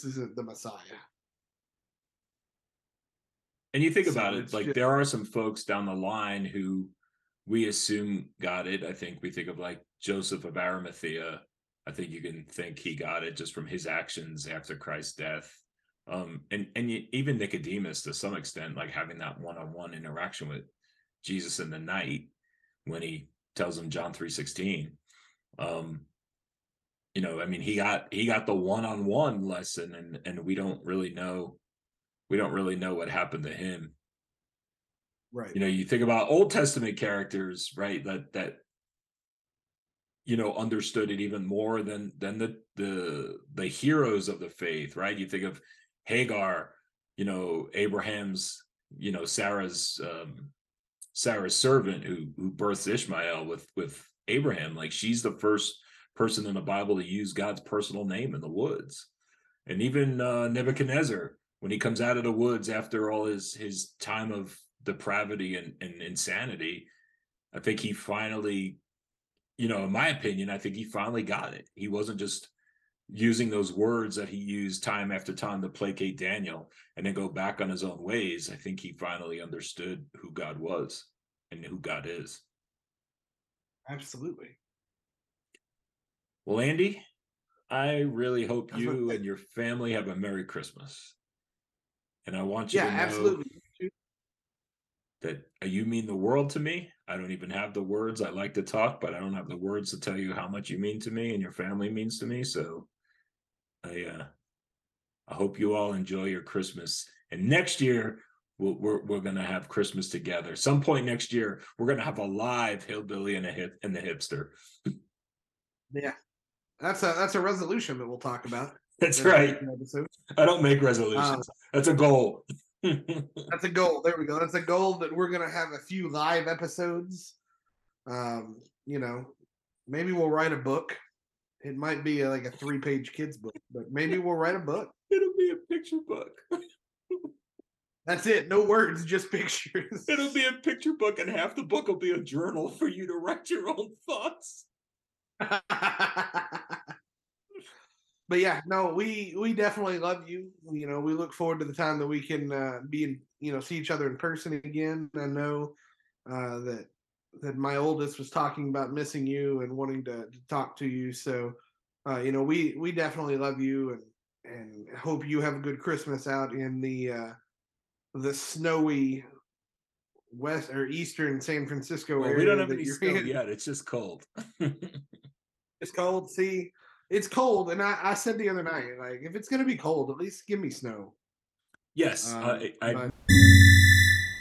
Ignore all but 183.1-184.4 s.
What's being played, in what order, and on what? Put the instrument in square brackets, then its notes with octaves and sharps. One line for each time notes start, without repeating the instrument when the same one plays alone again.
[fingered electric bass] F#2 A2 C#4 [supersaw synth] A6 B6